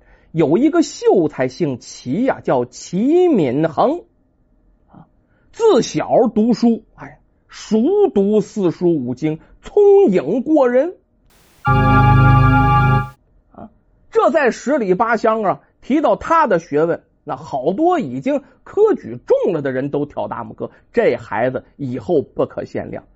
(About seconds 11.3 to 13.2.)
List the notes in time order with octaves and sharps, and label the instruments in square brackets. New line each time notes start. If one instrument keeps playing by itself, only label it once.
[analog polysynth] G#1 C3 G#5 D6 F6